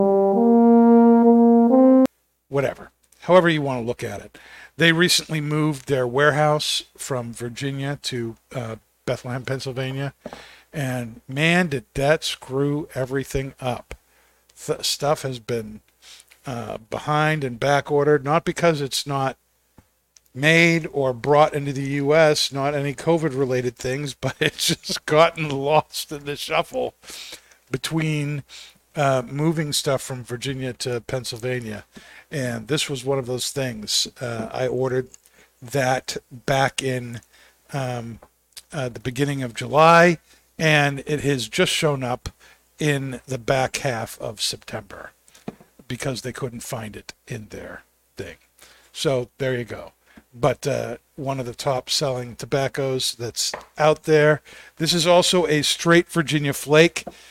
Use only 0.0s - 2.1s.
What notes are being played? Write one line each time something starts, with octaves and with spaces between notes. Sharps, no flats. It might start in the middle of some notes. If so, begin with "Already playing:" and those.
Already playing: G3
A#3
A#3
C4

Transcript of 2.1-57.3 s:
whatever. However you want to look at it. They recently moved their warehouse from Virginia to uh, Bethlehem, Pennsylvania. And man, did that screw everything up. Th- stuff has been uh, behind and back ordered, not because it's not made or brought into the U.S., not any COVID related things, but it's just gotten lost in the shuffle between uh, moving stuff from Virginia to Pennsylvania. And this was one of those things. Uh, I ordered that back in um, uh, the beginning of July, and it has just shown up in the back half of September because they couldn't find it in their thing. So there you go. But uh, one of the top selling tobaccos that's out there. This is also a straight Virginia flake.